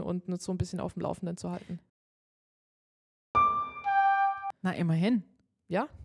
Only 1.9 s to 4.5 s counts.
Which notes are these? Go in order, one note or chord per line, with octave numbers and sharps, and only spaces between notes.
D6
G5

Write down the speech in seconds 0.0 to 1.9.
und uns so ein bisschen auf dem Laufenden zu halten.